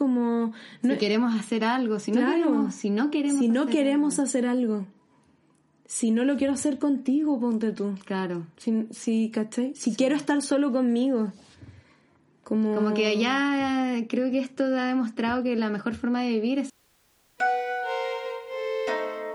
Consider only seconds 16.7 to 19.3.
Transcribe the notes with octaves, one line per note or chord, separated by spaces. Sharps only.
B4 F#5
A#4 C5
A4 C5
A3 D#4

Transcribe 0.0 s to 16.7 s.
Como... Si no- queremos hacer algo, si no Claro. queremos, si no queremos si no hacer queremos algo. hacer algo. Si no lo quiero hacer contigo, ponte tú. Claro. Si, si, ¿cachai? Si quiero estar solo conmigo. Como... Como que ya creo que esto ha demostrado que la mejor forma de vivir es